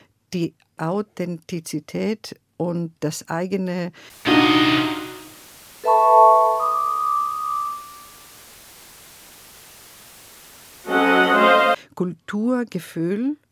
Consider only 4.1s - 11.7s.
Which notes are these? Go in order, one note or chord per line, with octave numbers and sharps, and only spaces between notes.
D#1 C3 D4 D#4 F4 F#4 D#5
A4 B4 E5 A5 B5 C#6
D6 D#6
F#3 C4 C#4 A4 D#5 F#5
A3 C5 D#5 F5